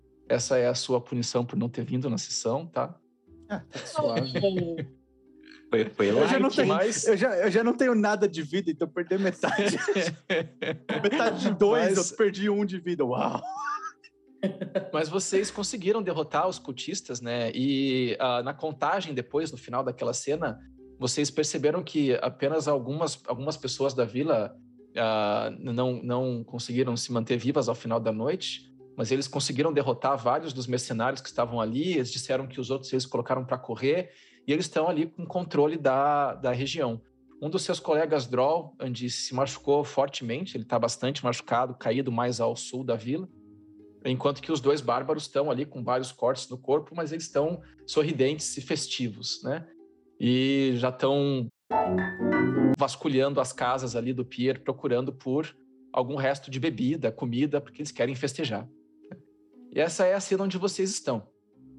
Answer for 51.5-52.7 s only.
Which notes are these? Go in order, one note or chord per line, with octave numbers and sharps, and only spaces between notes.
A4 D#5 E5 F#5 G#5 A5
F#2 F#3
A6
F#3 A#3 D4 D#4
C3 F#3 D6 F#6 B6
A2 C3 C4 C#4 F4 G#4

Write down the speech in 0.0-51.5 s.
Essa é a sua punição por não ter vindo na sessão, tá? Ah, tá suave. Foi, foi eu, já não tenho, mas... eu, já, eu já não tenho nada de vida, então perder metade. metade de dois, mas... eu perdi um de vida. Uau! Mas vocês conseguiram derrotar os cultistas, né? E uh, na contagem depois, no final daquela cena, vocês perceberam que apenas algumas, algumas pessoas da vila uh, não, não conseguiram se manter vivas ao final da noite, mas eles conseguiram derrotar vários dos mercenários que estavam ali. Eles disseram que os outros eles colocaram para correr e eles estão ali com controle da, da região. Um dos seus colegas, Droll, Andy, se machucou fortemente, ele está bastante machucado, caído mais ao sul da vila, enquanto que os dois bárbaros estão ali com vários cortes no corpo, mas eles estão sorridentes e festivos, né? E já estão